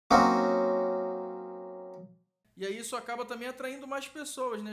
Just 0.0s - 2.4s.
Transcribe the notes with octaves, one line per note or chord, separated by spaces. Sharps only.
F#3 A#3 C4 C#4 D#4 F#4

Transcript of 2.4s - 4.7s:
E aí isso acaba também atraindo mais pessoas, né?